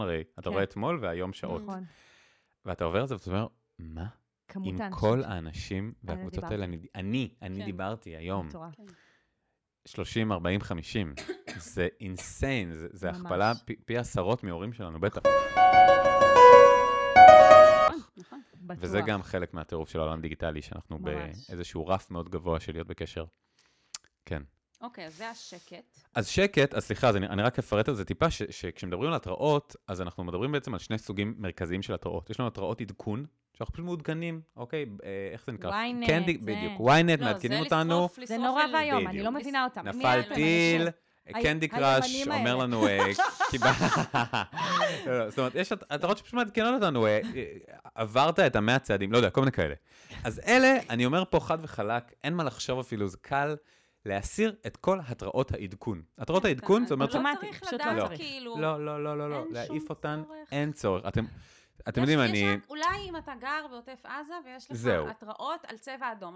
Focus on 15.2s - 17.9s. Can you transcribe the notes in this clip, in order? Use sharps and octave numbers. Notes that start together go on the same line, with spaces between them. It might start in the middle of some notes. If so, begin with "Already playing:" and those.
C#5
F#5
F#5
C#5
C#5
C#5
B4
C#5
F#5
D#5
C#5
D#5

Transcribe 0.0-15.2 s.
הרי אתה כן. רואה אתמול והיום שעות. נכון. ואתה עובר את זה ואתה אומר, מה? כמות עם האנשים. כל האנשים והקבוצות. האלה, אני, אני, אני כן. דיברתי היום, מטורף. 30, 40, 50. זה אינסיין, זה, זה. הכפלה פי, פי עשרות מהורים שלנו, בטח.